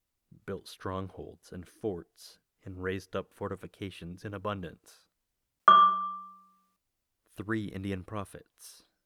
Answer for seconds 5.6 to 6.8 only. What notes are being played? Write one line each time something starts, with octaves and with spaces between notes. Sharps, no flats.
D6